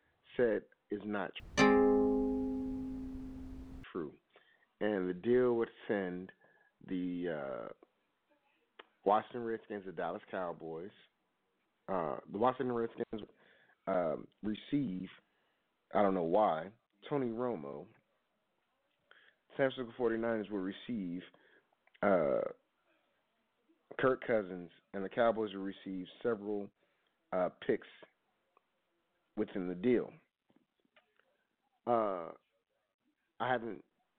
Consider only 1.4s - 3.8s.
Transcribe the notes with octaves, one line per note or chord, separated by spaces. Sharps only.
G#3 C4 D5